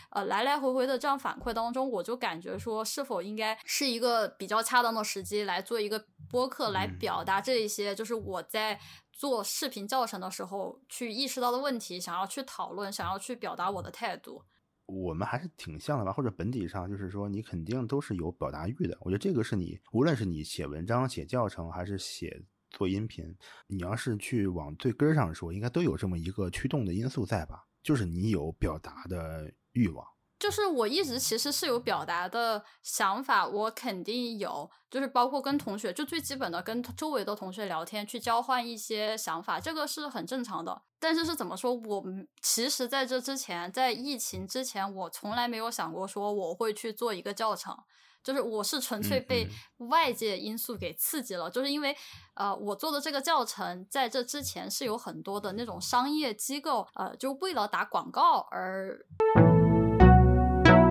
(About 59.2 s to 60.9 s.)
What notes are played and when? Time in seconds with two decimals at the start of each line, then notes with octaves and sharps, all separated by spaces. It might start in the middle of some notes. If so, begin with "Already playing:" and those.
Already playing: A4
59.35 B1 A2 E3
60.00 C#2 B2 F#3 F#4
60.65 B1 B2 F#3 E4